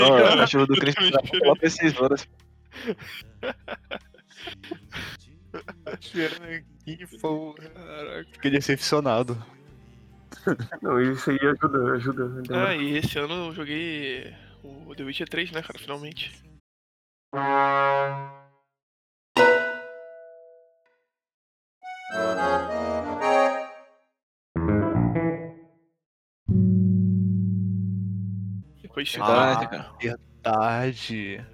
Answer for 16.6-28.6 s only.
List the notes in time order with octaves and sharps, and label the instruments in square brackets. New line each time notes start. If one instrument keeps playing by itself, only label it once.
[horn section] C#3
[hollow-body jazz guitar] B4 E5 A#5
[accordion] F#5
F#2 A2 F#3 A3 E6 G6
E2 F3 C#4 G#4 G6
E2 E3 A#3 D#5
F#2 C#3 A#3 D4
C4 G#4 C#5 D#5 G5 A#5
[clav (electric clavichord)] E2
G#2
E4
A#1
E3
[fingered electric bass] G#2 B2 F#3